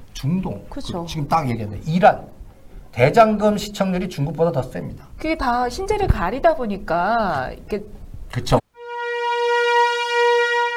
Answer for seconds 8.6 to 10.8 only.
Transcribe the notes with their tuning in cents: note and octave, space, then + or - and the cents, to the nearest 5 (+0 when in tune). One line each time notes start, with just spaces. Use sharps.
A#4 +35